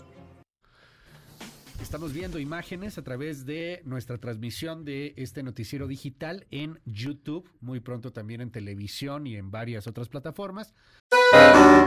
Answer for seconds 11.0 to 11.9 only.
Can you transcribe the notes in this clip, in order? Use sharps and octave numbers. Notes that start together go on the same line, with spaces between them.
B4
G2 C#3 C4 B4 D#5
D#2 F#3 G3 D4